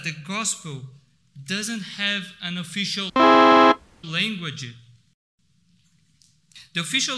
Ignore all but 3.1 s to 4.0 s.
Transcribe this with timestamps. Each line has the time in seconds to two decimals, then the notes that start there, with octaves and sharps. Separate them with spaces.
3.16 C4
3.19 E4
3.23 G#4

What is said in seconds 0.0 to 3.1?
the gospel doesn't have an official